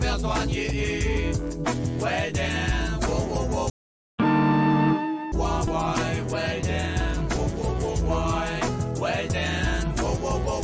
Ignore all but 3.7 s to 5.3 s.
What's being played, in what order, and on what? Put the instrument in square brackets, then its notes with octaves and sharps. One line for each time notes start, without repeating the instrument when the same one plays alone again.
[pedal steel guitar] D3 G3 A#3 [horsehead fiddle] D#4 A5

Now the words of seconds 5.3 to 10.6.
wow, wow, well then, wow, wow, wow, well then, wow, wow,